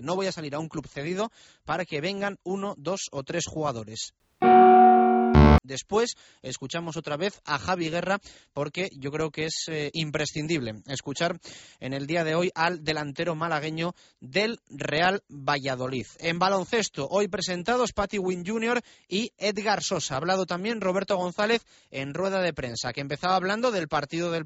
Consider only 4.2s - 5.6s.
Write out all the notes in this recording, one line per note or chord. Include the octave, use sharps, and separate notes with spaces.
A#3 F#4
D2